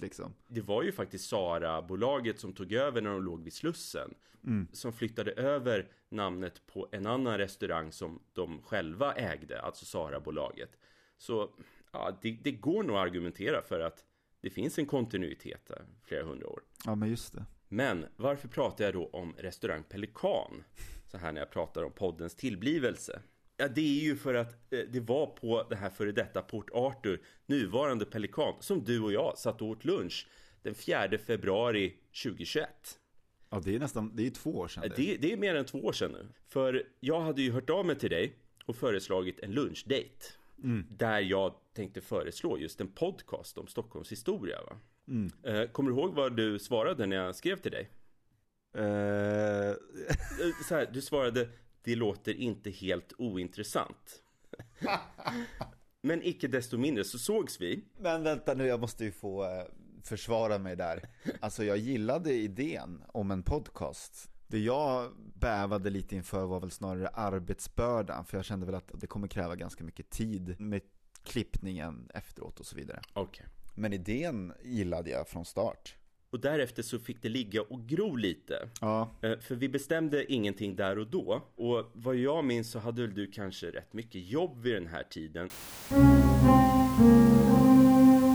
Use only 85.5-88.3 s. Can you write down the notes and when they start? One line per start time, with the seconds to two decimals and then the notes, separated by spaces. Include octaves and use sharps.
85.92 C#2 C3 C#4
86.44 C4
86.96 C#2 C#3 A#3
87.47 C4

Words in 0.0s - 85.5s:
liksom? Det var ju faktiskt Sara-bolaget som tog över när de låg vid Slussen. Mm. Som flyttade över namnet på en annan restaurang som de själva ägde, alltså Sara-bolaget. Så ja, det, det går nog att argumentera för att det finns en kontinuitet där, flera hundra år. Ja, men just det. Men varför pratar jag då om restaurang Pelikan? Så här när jag pratar om poddens tillblivelse. Ja, det är ju för att eh, det var på det här före detta Port Arthur, nuvarande Pelikan, som du och jag satt och åt lunch den 4 februari 2021. Ja, det är nästan, det är två år sedan. Det, det är mer än två år sedan nu. För jag hade ju hört av mig till dig och föreslagit en lunchdate. Mm. Där jag tänkte föreslå just en podcast om Stockholms historia. Va? Mm. Eh, kommer du ihåg vad du svarade när jag skrev till dig? Uh... Så här, du svarade Det låter inte helt ointressant Men icke desto mindre så sågs vi Men vänta nu, jag måste ju få försvara mig där Alltså jag gillade idén om en podcast det jag bävade lite inför var väl snarare arbetsbördan, för jag kände väl att det kommer kräva ganska mycket tid med klippningen efteråt och så vidare. Okej. Okay. Men idén gillade jag från start. Och därefter så fick det ligga och gro lite. Ja. Eh, för vi bestämde ingenting där och då. Och vad jag minns så hade väl du kanske rätt mycket jobb vid den här tiden.